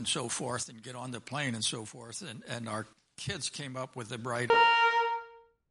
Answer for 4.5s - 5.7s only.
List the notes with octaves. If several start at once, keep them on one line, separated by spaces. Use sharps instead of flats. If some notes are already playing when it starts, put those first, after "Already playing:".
Already playing: A#4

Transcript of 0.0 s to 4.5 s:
and so forth and get on the plane and so forth. And, and our kids came up with the bright